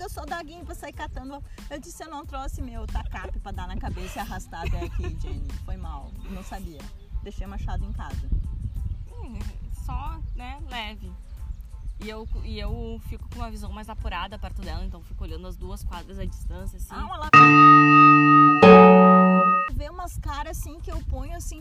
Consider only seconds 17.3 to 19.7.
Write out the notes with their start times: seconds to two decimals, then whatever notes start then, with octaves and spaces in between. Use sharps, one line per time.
17.33 D3 D#6 A#6 E7
18.62 F#3 A4 G#5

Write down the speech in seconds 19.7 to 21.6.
vê umas caras assim que eu ponho assim